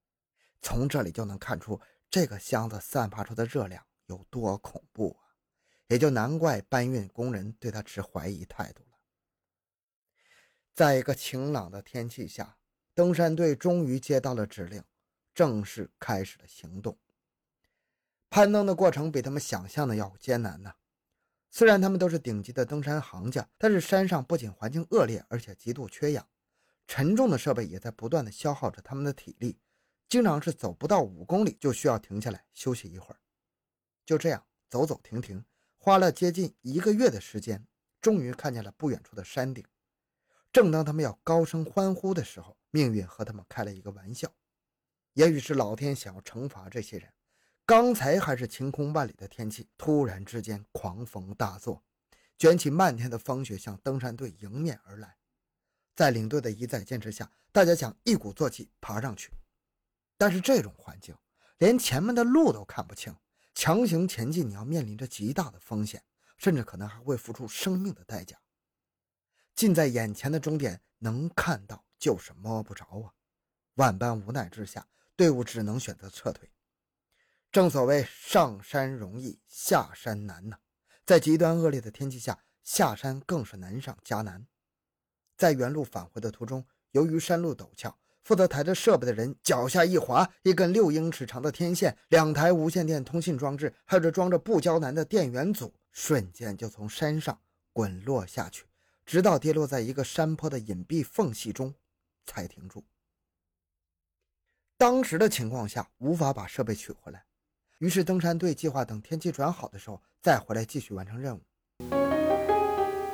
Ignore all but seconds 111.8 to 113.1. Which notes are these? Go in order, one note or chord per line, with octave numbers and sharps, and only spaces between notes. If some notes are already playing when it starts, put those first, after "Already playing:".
Already playing: E2 B2
C#4 C#5
C#5
D#4 D#5
G4 G5
G#4 G#5
G4 G5